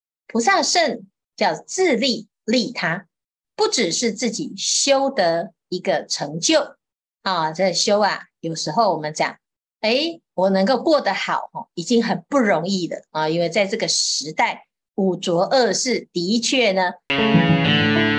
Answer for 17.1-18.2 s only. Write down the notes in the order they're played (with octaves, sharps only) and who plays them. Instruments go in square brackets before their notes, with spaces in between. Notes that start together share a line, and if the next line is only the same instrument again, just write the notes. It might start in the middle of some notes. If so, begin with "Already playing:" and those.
Already playing: [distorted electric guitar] C#3
[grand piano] A3
E3
E3
[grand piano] A2 [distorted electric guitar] D3
[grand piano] A2
E4